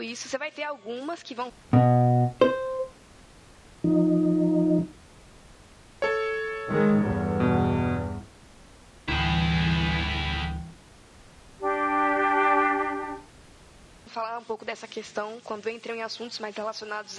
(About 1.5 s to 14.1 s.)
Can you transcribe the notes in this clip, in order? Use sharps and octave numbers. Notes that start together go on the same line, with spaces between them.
B2
C5
F3 D#4
A4 C#5
D#3 G#3
E2 G2
B2
G1 D2 A2 E3 E4 G#4
D4 G4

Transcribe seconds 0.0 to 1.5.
isso. Você vai ter algumas que vão